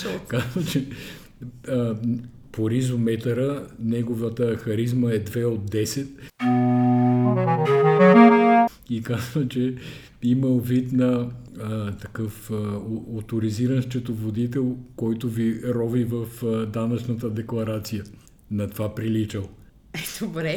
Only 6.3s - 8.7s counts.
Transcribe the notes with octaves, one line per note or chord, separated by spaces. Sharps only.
B2 B3
G#3
F#3
E3
D#3
C#3 G#4
D#3
F#3
A#3
A#3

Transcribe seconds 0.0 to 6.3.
Шолц. Казва, че а, по ризометъра неговата харизма е 2 от 10